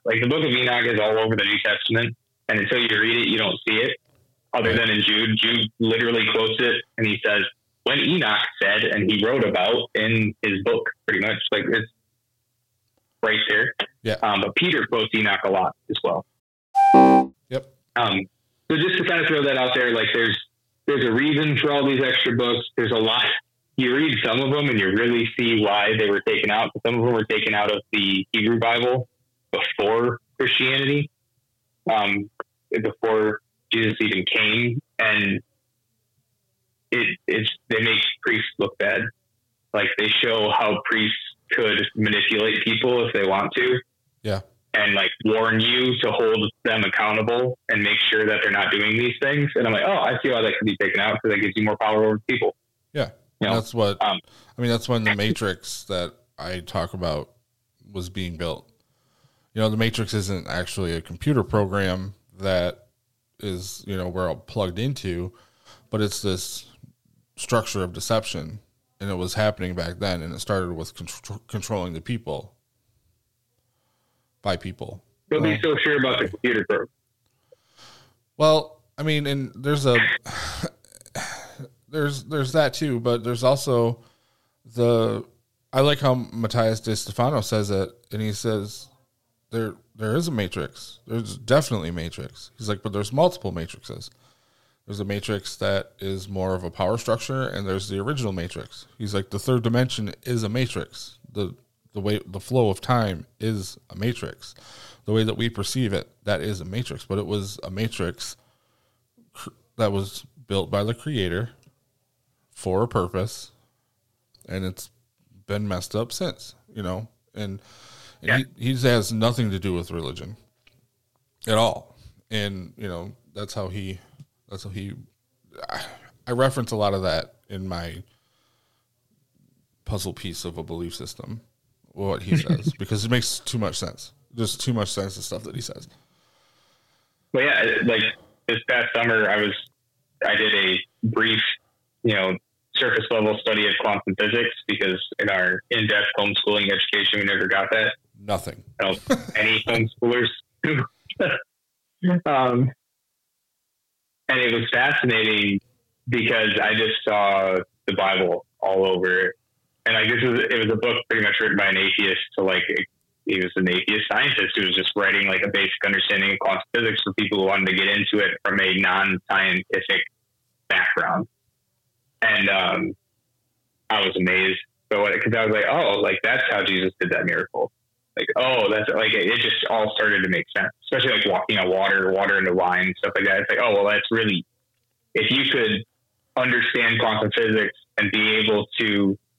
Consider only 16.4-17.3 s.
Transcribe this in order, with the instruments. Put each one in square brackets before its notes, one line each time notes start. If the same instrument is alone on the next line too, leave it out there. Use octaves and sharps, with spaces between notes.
[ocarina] G5
[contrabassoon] C2